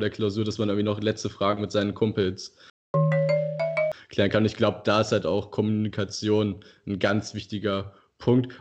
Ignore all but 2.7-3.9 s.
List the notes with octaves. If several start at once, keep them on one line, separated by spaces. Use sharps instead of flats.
D#3
C#5
D5
E5
D#5